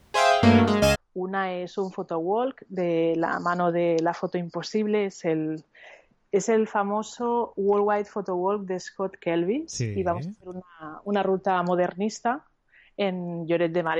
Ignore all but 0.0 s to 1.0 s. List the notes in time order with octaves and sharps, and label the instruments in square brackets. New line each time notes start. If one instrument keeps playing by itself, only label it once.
[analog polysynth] G#4 C5 E5 F5 G5
G2 F#3 A3 A#3
G#3
C#2 D#5 F5 G#5 D#7 E7